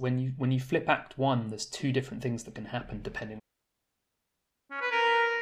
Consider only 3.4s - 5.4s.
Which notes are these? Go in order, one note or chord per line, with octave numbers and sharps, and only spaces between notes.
C#4
B4
A#4